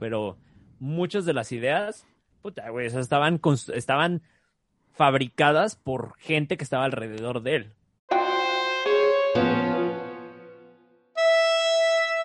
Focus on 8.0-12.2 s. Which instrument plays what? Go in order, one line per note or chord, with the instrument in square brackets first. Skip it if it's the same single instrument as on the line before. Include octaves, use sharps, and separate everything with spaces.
[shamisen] F4 F#4 G5 [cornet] C5
[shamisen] G#4 [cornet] C#5
[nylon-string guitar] F3 B3 F4 [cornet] C#4
[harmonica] E5